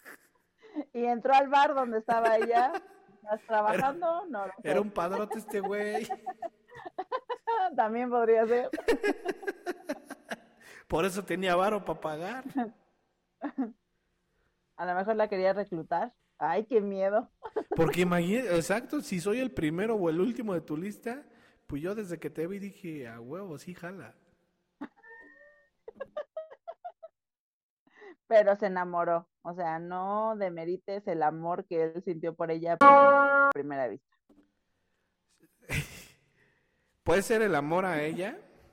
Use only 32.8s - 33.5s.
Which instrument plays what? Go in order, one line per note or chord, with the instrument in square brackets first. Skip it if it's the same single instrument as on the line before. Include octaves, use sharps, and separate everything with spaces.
[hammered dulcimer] C#4